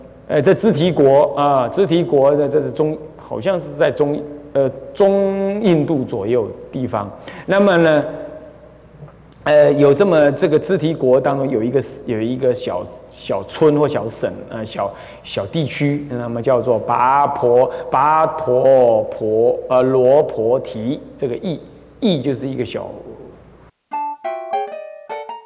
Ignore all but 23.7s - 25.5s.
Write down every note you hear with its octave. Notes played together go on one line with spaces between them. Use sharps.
D4 A5
F4 F#4 E5 G5
G#4 C#5 G5
D5 D#5
A4 A#4 D5 F#5
A#5